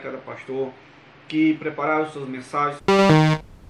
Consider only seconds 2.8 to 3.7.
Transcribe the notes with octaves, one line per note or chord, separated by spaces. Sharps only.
G3
G3
D#3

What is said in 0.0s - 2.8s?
cada pastor, que prepararam suas mensagens,